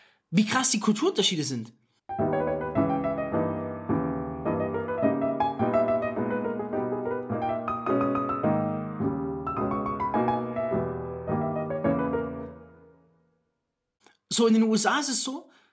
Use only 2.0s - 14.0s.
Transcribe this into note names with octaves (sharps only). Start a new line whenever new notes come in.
G5
D#2 D#3 G3 B3 D#4 E5
C#5
B4
C#5
B4
C#2 C#3 E3 E5
G5
E5
D#5
G2 E3 A#3 D#4
D#2 C#3 E3
G2 E3 A#3 D#5
D#5
A#4
B4
E5
C#3 G3 A#3 D#4 D#5
E5
G#5
A#2 G3 B3 D#4 G5
E5
E5
D#5
A#2 G#3 B3 D#4
B4
A#4
G#4
B2 G3 B3 D#4 G4
G#4
A#4
B4
A#2 A#3 D#4
G5
E5
D#6
B2 G#3 C#4 D#6
D#6
D#6
E6
G#2 D#3 A#3 D#4
D#2 C#3 G3
E6
C#2 B2 G#3 C#4 D#6
C#6
C#6
B5
B2 A#3 D#4 G#5
G#5
E5
E2 B2 G3
G2 D#3 G3 A#3 D#5
E5
D#5
C#5
E2 C#3 E3 A#3 C#5
B4
A#4